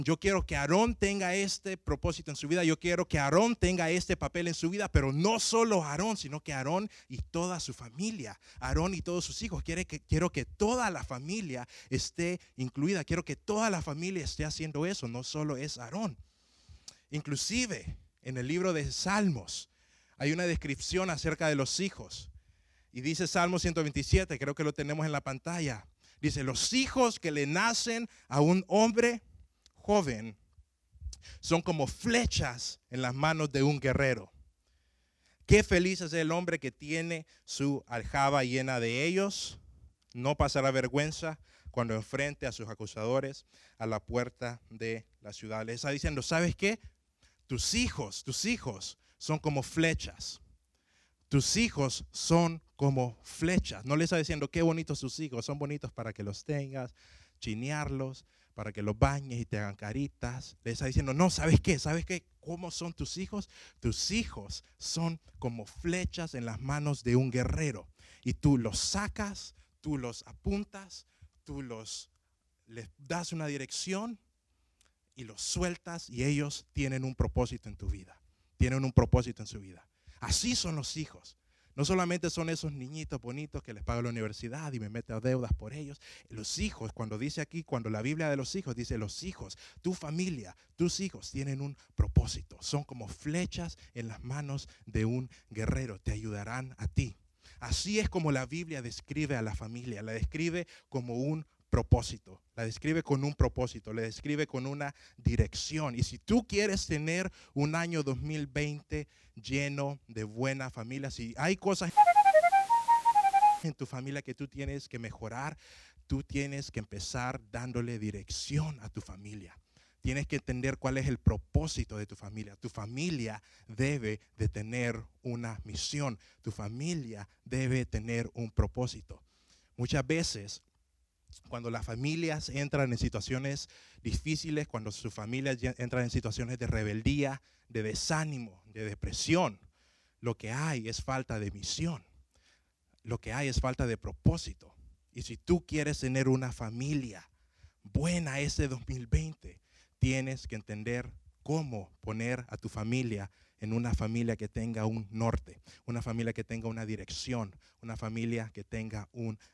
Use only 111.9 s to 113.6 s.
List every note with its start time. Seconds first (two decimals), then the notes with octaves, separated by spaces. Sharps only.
111.97 G#5
112.06 F5
112.15 G#5
112.25 G5
112.34 D#5
112.42 F5
112.52 G5
112.70 A#5
112.88 A#5
113.05 A#5
113.15 G#5
113.23 G5
113.33 G5
113.41 G#5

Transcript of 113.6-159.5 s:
en tu familia que tú tienes que mejorar, tú tienes que empezar dándole dirección a tu familia. Tienes que entender cuál es el propósito de tu familia. Tu familia debe de tener una misión. Tu familia debe tener un propósito. Muchas veces cuando las familias entran en situaciones difíciles, cuando sus familias entran en situaciones de rebeldía, de desánimo, de depresión, lo que hay es falta de misión. Lo que hay es falta de propósito. Y si tú quieres tener una familia buena ese 2020, tienes que entender cómo poner a tu familia en una familia que tenga un norte, una familia que tenga una dirección, una familia que tenga un